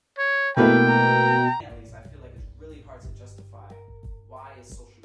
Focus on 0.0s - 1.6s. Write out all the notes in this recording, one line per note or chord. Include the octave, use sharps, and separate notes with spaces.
C#5
B2 A3 A#3 E4 B4 G5
A#5